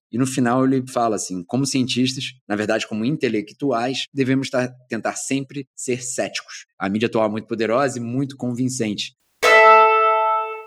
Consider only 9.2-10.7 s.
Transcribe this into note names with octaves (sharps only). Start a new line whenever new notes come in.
A4 E5 E6